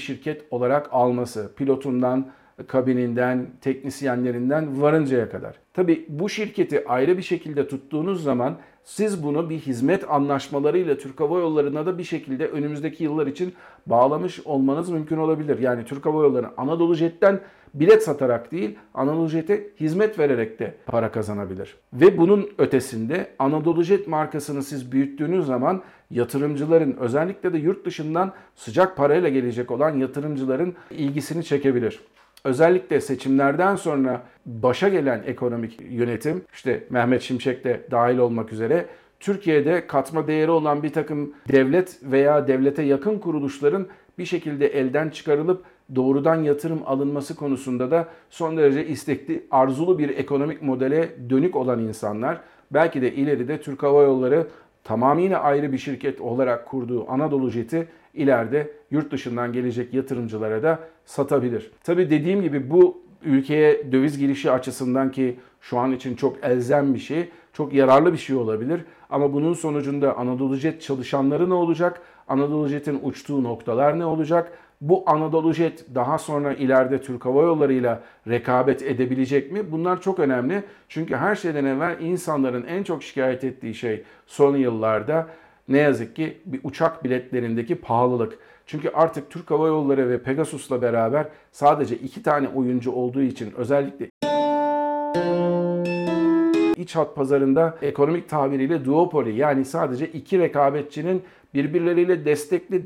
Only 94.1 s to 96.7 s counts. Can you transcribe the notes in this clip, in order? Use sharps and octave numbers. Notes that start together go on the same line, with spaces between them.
D4
F3
A5
E4
G#4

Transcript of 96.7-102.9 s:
iç hat pazarında ekonomik tabiriyle duopoly yani sadece iki rekabetçinin birbirleriyle destekli,